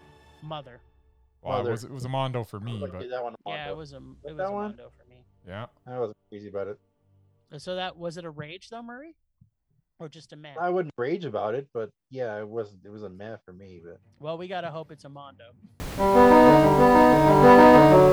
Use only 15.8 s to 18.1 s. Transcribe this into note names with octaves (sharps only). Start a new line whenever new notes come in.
G3
B3
D#4
D3
G3
B3
D#4
D3
G3
B3
D#4
D3
F#3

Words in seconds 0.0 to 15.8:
Mother. Well, it Mother. was it was a Mondo for me, was but that one. Yeah, it was a it was that a one? Mondo for me. yeah. I wasn't crazy about it. So that was it a rage though, Murray, or just a meh? I wouldn't rage about it, but yeah, it was it was a meh for me. But Well, we gotta hope it's a Mondo,